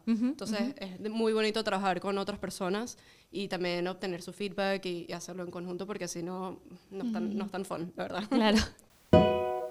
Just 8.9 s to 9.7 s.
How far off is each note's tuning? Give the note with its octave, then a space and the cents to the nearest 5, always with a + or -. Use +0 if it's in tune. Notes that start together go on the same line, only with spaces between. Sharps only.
F#4 +0 B4 +0 D#5 +15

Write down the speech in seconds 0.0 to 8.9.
Entonces es muy bonito trabajar con otras personas y también obtener su feedback y, hacerlo en conjunto porque si no, no es tan, no es tan fun, la verdad. Claro.